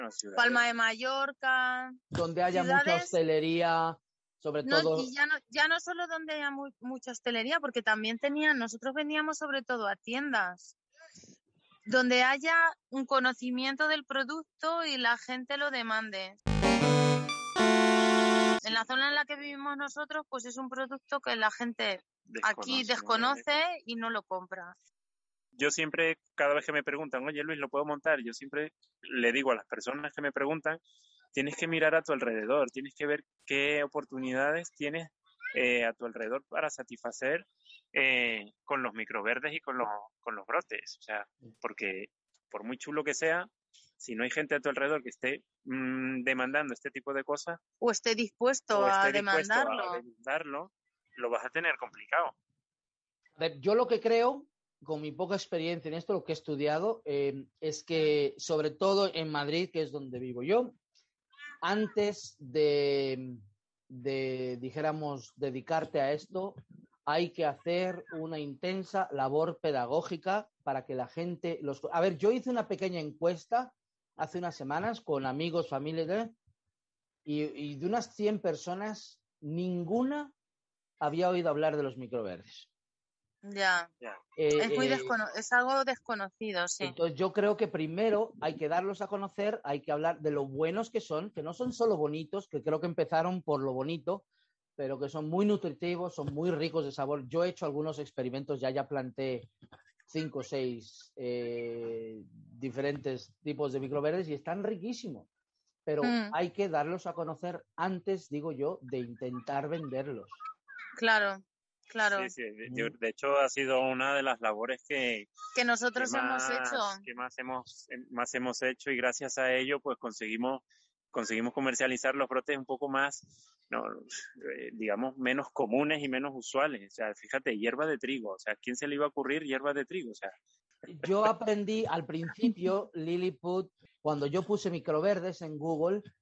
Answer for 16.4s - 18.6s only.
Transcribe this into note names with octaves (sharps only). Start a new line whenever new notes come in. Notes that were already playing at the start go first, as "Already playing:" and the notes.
G#1
G3 A#3 C#4
D3 B3
D6
A3 F4 F#4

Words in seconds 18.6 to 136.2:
En la zona en la que vivimos nosotros, pues es un producto que la gente aquí desconoce y no lo compra. yo siempre, cada vez que me preguntan, oye Luis, ¿lo puedo montar? Yo siempre le digo a las personas que me preguntan, tienes que mirar a tu alrededor, tienes que ver qué oportunidades tienes eh, a tu alrededor para satisfacer eh, con los microverdes y con los, con los brotes. O sea, porque por muy chulo que sea, si no hay gente a tu alrededor que esté mm, demandando este tipo de cosas o esté dispuesto, a, demandarlo. demandarlo, lo vas a tener complicado. Yo lo que creo, con mi poca experiencia en esto, lo que he estudiado, eh, es que sobre todo en Madrid, que es donde vivo yo, antes de, de, dijéramos, dedicarte a esto, hay que hacer una intensa labor pedagógica para que la gente los... A ver, yo hice una pequeña encuesta hace unas semanas con amigos, familia, y, de unas 100 personas, ninguna había oído hablar de los microverdes. Ya. Eh, es, muy eh, es algo desconocido, sí. Entonces yo creo que primero hay que darlos a conocer, hay que hablar de lo buenos que son, que no son solo bonitos, que creo que empezaron por lo bonito, pero que son muy nutritivos, son muy ricos de sabor. Yo he hecho algunos experimentos, ya ya planté cinco o seis eh, diferentes tipos de microverdes y están riquísimos. Pero mm. hay que darlos a conocer antes, digo yo, de intentar venderlos. Claro, claro. Sí, sí. De, hecho, ha sido una de las labores que, que nosotros hemos hecho. Que más hemos, más hemos hecho y gracias a ello, pues conseguimos conseguimos comercializar los brotes un poco más, no, eh, digamos, menos comunes y menos usuales. O sea, fíjate, hierba de trigo. O sea, ¿quién se le iba a ocurrir hierba de trigo? O sea. Yo aprendí al principio, Lilliput, cuando yo puse microverdes en Google,